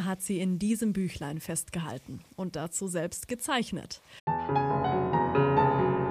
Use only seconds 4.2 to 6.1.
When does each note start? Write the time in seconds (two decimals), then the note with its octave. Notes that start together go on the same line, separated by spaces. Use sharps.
4.27 E2 A5
4.49 C#3
4.56 G#5
4.70 F1
4.84 F#5
4.92 F#3
5.13 E2 A#5
5.35 C#3
5.57 F1 A5
5.78 F#3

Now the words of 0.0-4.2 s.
hat sie in diesem Büchlein festgehalten und dazu selbst gezeichnet.